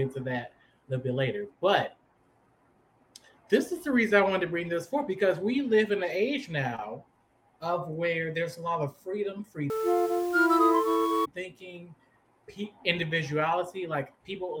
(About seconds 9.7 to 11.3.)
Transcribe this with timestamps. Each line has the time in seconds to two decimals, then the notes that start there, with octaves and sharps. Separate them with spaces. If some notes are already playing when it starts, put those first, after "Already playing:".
Already playing: A4
9.83 F4
10.09 F4
10.33 E4 F6
10.47 E6
10.59 A4 D#6
10.71 C6
10.84 E4 C#6
11.09 A4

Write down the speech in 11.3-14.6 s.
thinking, individuality. Like people